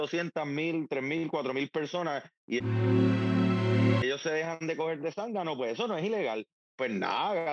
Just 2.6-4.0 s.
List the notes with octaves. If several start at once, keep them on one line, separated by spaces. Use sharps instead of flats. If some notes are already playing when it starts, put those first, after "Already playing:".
Already playing: A2 F#3 C4
E5
C5
C#5